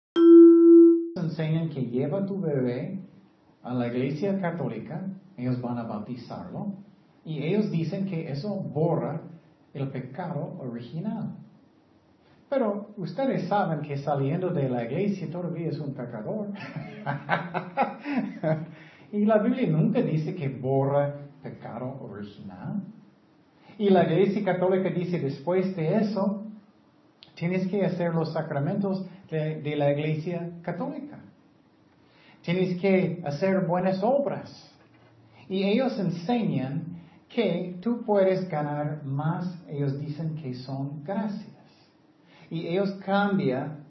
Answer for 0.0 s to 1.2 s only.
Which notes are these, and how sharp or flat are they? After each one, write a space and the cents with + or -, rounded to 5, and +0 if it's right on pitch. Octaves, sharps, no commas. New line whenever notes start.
E4 +35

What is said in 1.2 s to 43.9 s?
enseñan que lleva tu bebé a la iglesia católica, ellos van a bautizarlo, y ellos dicen que eso borra el pecado original. Pero ustedes saben que saliendo de la iglesia todavía es un pecador. y la Biblia nunca dice que borra pecado original. Y la iglesia católica dice, después de eso, tienes que hacer los sacramentos de, la iglesia católica. Tienes que hacer buenas obras. Y ellos enseñan que tú puedes ganar más, ellos dicen que son gracias. Y ellos cambian